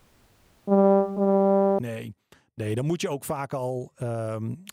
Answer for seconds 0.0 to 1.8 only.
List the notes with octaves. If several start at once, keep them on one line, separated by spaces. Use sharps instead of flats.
G3
G3